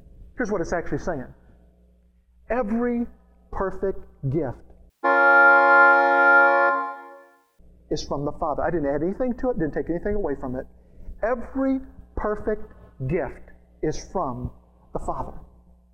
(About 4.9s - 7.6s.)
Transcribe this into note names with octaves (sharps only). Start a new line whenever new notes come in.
C#4 F4 A#4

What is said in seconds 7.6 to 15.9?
is from the Father. I didn't add anything to it, didn't take anything away from it. Every perfect gift is from the Father.